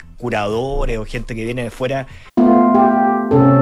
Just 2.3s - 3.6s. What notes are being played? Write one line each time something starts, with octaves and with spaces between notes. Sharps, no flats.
A3 B3 F4
G4
C3 C#4 A4